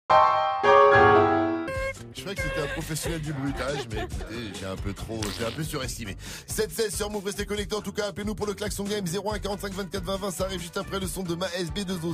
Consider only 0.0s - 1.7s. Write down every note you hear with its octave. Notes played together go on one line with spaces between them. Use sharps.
D#5 G5 A5 C6 C#6 E6
G#4 C#5 G5 A#5 C#6 D6
G1 G4 G#4 C#6 F6 G#6
E4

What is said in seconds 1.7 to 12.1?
Je croyais que c'était un professionnel du bruitage, mais écoutez, j'ai un peu trop, j'ai un peu surestimé. 7-16 sur Move, restez connectés. En tout cas, appelez-nous pour le klaxon game 01 45 24 20 20. Ça arrive juste après le son de ma SB2O.